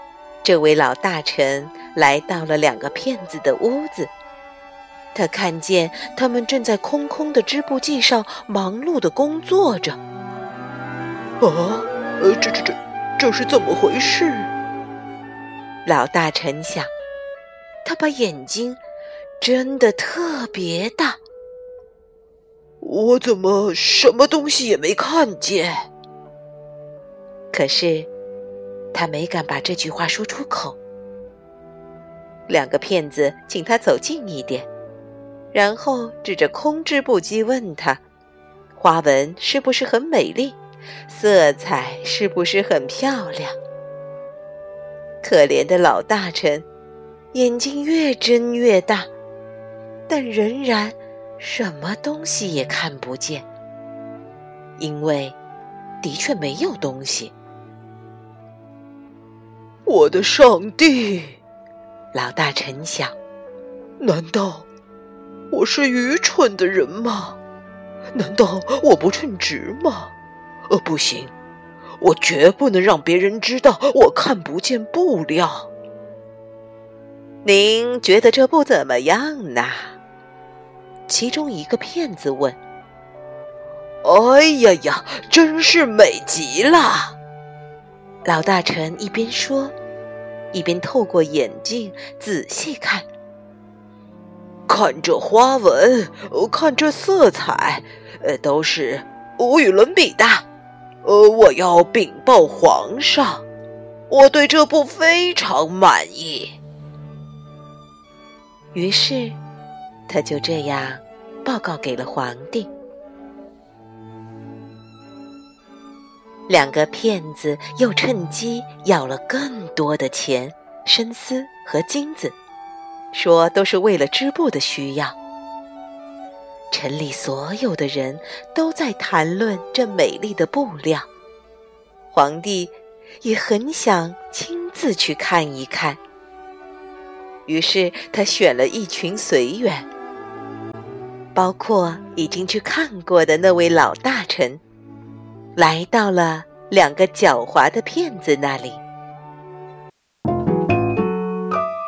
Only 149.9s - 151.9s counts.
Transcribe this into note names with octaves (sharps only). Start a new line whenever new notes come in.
F1 F4
E3 F#3 G#4
A1 F4 D#7
F#3 F#4 A4
E5 D6 D#6